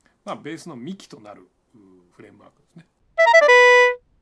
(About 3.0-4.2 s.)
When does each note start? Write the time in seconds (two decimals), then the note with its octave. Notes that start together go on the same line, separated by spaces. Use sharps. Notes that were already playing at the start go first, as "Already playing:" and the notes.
3.19 E5
3.26 A#5
3.34 E5
3.41 D5
3.49 B4